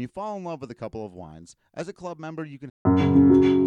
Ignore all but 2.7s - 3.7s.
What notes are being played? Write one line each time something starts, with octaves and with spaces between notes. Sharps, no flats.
F#2
C#3
C#3
F#3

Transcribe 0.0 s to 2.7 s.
you fall in love with a couple of wines, as a club member, you can